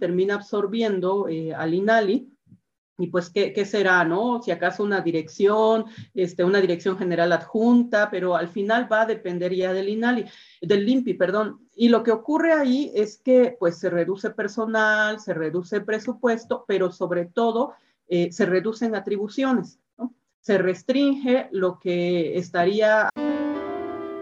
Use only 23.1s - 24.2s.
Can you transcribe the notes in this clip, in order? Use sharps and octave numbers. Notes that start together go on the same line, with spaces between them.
B3 D4
C#4
E4 G4
F4
E4
E4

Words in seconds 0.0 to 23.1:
termina absorbiendo eh, al INALI y pues, ¿qué, ¿qué, será, no? Si acaso una dirección, este, una dirección general adjunta, pero al final va a depender ya del INALI, del INPI, perdón. Y lo que ocurre ahí es que, pues, se reduce personal, se reduce presupuesto, pero sobre todo eh, se reducen atribuciones. Se restringe lo que estaría